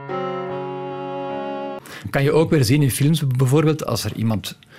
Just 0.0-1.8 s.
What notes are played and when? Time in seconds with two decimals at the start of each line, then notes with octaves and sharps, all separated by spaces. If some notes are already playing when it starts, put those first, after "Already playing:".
Already playing: C#3
0.09 F#3 C4
0.49 C#3 C#4
0.90 F#3
1.30 G#3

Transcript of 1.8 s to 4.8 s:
Kan je ook weer zien in films bijvoorbeeld, als er iemand